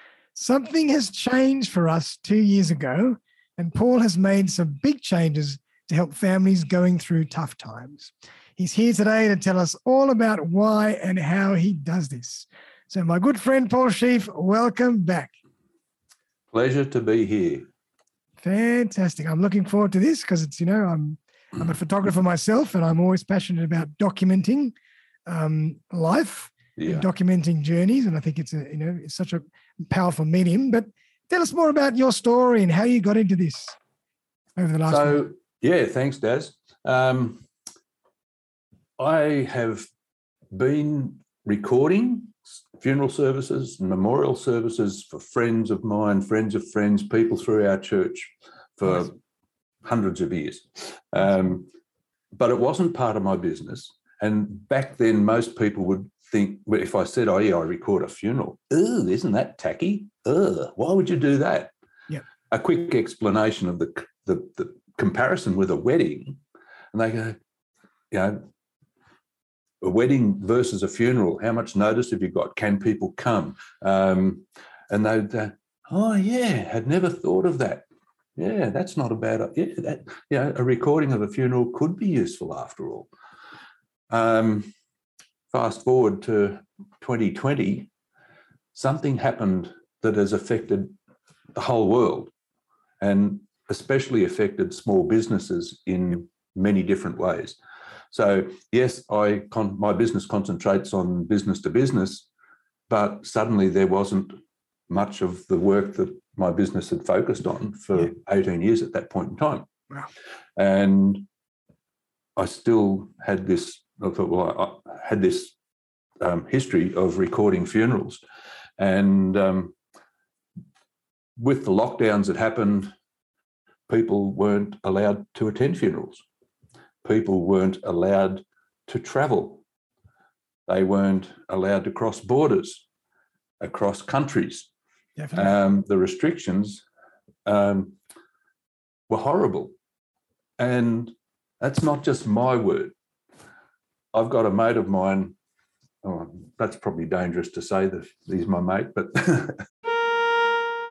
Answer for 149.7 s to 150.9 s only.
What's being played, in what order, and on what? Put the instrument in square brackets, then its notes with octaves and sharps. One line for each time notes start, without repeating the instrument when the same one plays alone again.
[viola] A#4